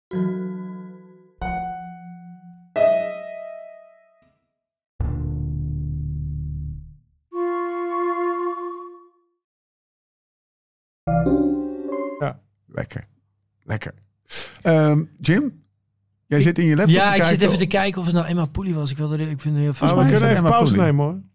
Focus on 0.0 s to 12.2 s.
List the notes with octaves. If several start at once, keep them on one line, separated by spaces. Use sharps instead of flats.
E3 F#3 F#4
F3 F#5
D#5 E5
D1 D2 A#2 D3
F4 C#6
C2 E3 D5 F5
C#4 D4 F#4 G4 C5
C#5 C6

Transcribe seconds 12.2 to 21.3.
Ja. lekker. Lekker. Ehm, Jim, jij zit in je laptop Ja, te ik zit even te kijken of het nou Emma Pooley was. Ik wilde, ik vind het heel veel. Mij we kunnen even pauze nemen hoor.